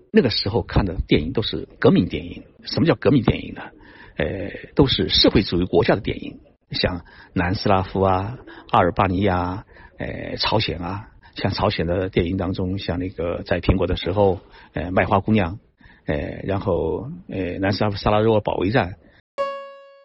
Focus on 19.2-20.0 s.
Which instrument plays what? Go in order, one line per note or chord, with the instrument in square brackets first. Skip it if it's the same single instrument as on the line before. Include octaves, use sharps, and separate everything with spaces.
[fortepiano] C#5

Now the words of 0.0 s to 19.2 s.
那个时候看的电影都是革命电影。什么叫革命电影呢？呃，都是社会主义国家的电影，像南斯拉夫啊、阿尔巴尼亚、呃、朝鲜啊。像朝鲜的电影当中，像那个在苹果的时候，呃，卖花姑娘，呃，然后呃，南斯拉夫萨拉热窝保卫战，